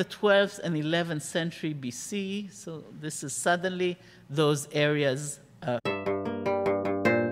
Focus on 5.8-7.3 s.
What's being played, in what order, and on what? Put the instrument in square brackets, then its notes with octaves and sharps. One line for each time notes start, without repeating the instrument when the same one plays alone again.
[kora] G2 E5
G2
A#3
G3
G2
G2
A#2 C5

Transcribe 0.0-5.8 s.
12th and 11th century BC, so this is suddenly those areas uh,